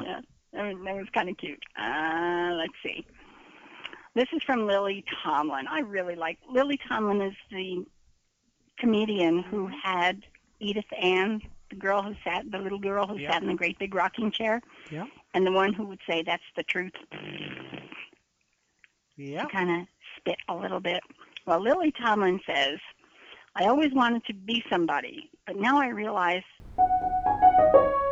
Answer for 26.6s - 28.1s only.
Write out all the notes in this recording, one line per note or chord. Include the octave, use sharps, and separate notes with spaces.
F#5
F#5
G#5
F#5
D#5
C#5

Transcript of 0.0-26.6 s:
Was, that was kind of cute. Uh, let's see. This is from Lily Tomlin. I really like Lily Tomlin is the comedian who had Edith Ann, the girl who sat, the little girl who Yeah. sat in the great big rocking chair, Yeah. and the one who would say, "That's the truth." Yeah. kind of spit a little bit. Well, Lily Tomlin says, I always wanted to be somebody, but now I realize